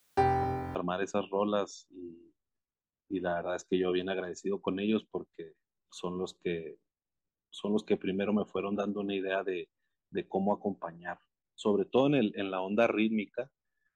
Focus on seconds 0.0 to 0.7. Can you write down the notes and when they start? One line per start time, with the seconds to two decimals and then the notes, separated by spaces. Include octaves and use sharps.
0.17 F1 G4
0.42 F1